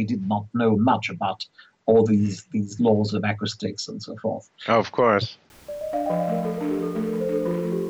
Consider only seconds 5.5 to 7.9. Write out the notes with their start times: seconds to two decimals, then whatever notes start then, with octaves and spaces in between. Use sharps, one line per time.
5.68 D5
5.81 D#5
5.93 D4 D5 F5
6.06 D#5 G5
6.10 F3
6.19 D5 F5
6.28 A3 A#4
6.44 F3 A4
6.57 A#4
6.61 D4
6.70 G4
6.79 F3 A4
6.95 A3 A4
7.08 A#4
7.12 F3
7.21 C5
7.29 D4 A4
7.46 F3 F4
7.63 A3
7.72 G4